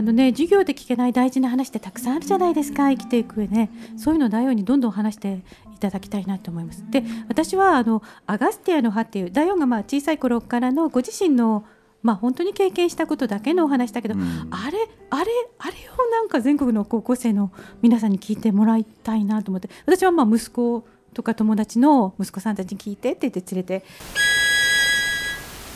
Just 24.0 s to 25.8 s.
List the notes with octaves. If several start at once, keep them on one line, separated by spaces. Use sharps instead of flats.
G#6 B6